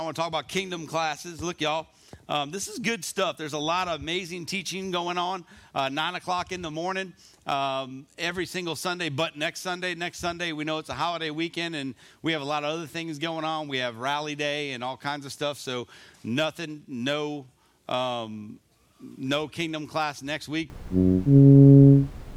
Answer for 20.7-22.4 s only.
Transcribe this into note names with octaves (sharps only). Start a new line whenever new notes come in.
F#2
C#3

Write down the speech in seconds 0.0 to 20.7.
I want to talk about kingdom classes. Look, y'all. Um, this is good stuff. There's a lot of amazing teaching going on. Uh, Nine o'clock in the morning, um, every single Sunday, but next Sunday, next Sunday, we know it's a holiday weekend and we have a lot of other things going on. We have rally day and all kinds of stuff. So, nothing, no, um, no kingdom class next week.